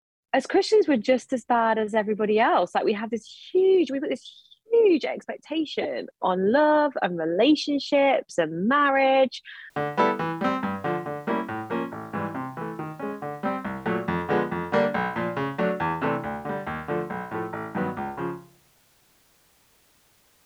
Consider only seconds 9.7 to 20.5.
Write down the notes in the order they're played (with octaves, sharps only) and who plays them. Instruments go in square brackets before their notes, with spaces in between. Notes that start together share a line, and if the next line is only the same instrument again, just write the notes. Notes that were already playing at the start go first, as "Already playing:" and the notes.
[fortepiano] D3
G3 B3 E4 A4
E3
G3 C4
G2
D3 F3
D3
G3 A#3 C#4 E4
A2
F3 A#3 C#4
A1
G#2 E3 G3
C3
E3 A3
D#3
G#3 C#4
D3
G3 C4
C2
A#2 F#3 A3
F2
D3 F3 G#3 B3
F2
D3 G3 A#3 D4
B1
A#2 F3
C#3
F#3 A3 D4
E2
C3 E3 A3 D4
D2
D3 G3
D#2
D3 F3 A3
B1
A2 F3 A3
A1
G2 D#3 F#3 B3
C#2
C#3 F3